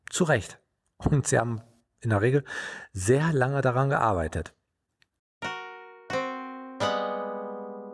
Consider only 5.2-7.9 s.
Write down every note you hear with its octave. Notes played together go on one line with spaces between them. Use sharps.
F#4 A#4
C4 F#4
G3 G#3 B3 F#5